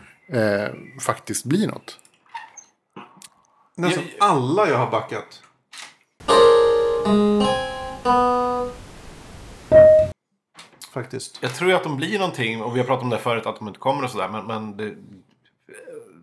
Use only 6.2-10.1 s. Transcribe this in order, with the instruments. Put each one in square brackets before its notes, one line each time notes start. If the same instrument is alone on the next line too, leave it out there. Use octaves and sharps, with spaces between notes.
[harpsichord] D4 F4 G#4 A#4 C5 C#5
G#3
C4 G#5
B3
[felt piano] D#5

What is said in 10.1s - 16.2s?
faktiskt. Jag tror ju att de blir någonting, och vi har pratat om det förut, att de inte kommer och sådär. Men, men det,